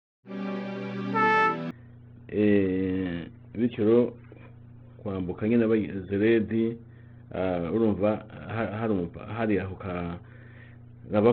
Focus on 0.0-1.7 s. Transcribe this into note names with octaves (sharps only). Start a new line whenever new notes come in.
B2 G3 C#4 G4
E3 G3 B3 E4 A4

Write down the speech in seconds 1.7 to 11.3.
Eh, bityo rero kwambuka nyine zeredi ah, urumva ha- hari umupa- hari aho ka naba